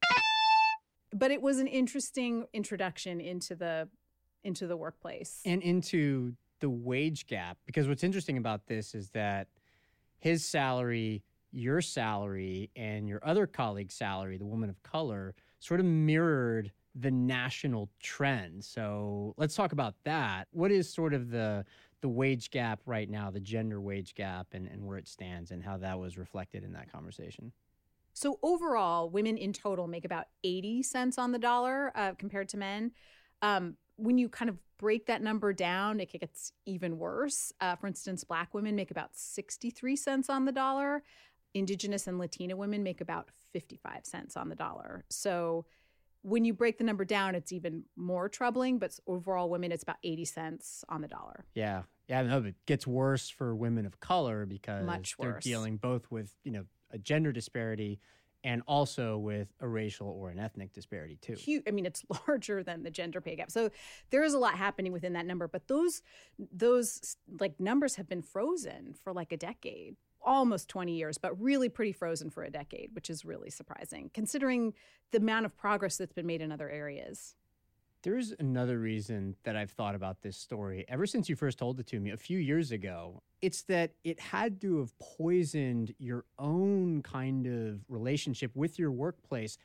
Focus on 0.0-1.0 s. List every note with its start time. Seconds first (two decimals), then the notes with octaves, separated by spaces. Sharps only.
0.04 F5
0.10 B4
0.17 A5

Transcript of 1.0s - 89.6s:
but it was an interesting introduction into the into the workplace and into the wage gap because what's interesting about this is that his salary, your salary, and your other colleague's salary, the woman of color, sort of mirrored the national trend. So let's talk about that. What is sort of the the wage gap right now, the gender wage gap, and, and where it stands, and how that was reflected in that conversation? So overall, women in total make about 80 cents on the dollar uh, compared to men. Um, when you kind of break that number down, it gets even worse. Uh, for instance, black women make about 63 cents on the dollar. Indigenous and Latina women make about 55 cents on the dollar. So when you break the number down, it's even more troubling. But overall, women, it's about 80 cents on the dollar. Yeah. Yeah. No, it gets worse for women of color because Much they're worse. dealing both with, you know, a gender disparity and also with a racial or an ethnic disparity too. Huge. I mean, it's larger than the gender pay gap. So there is a lot happening within that number. But those those like numbers have been frozen for like a decade, almost 20 years, but really pretty frozen for a decade, which is really surprising considering the amount of progress that's been made in other areas. There's another reason that I've thought about this story ever since you first told it to me a few years ago. It's that it had to have poisoned your own kind of relationship with your workplace